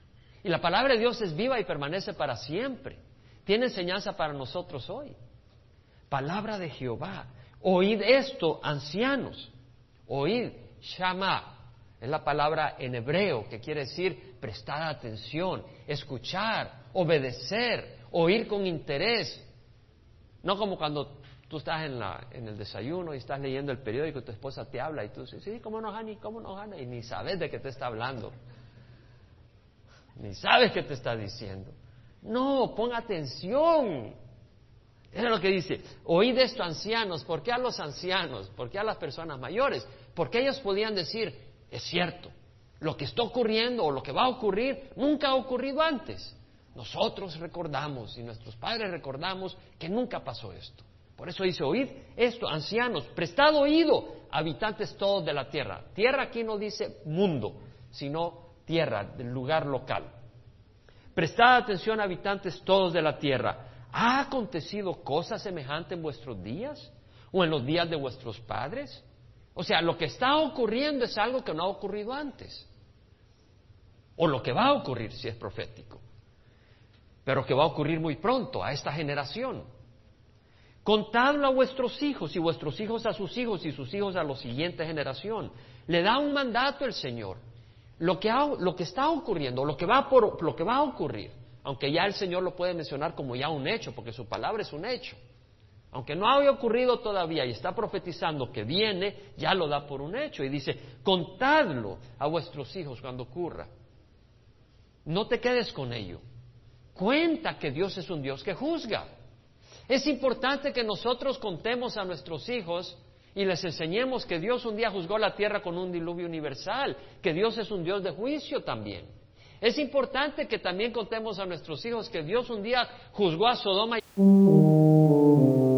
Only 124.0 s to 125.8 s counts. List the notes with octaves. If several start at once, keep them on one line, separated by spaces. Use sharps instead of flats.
G3
D#3
D3
C3